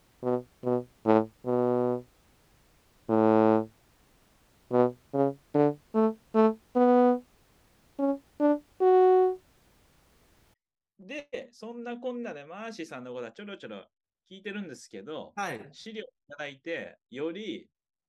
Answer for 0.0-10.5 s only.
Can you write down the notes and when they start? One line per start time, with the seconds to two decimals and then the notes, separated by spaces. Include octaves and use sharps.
0.23 B2
0.64 B2
1.06 A2
1.46 B2
3.09 A2
4.72 B2
5.14 C#3
5.54 D3
5.94 A3
6.35 A3
6.76 B3
7.99 C#4
8.40 D4
8.81 F#4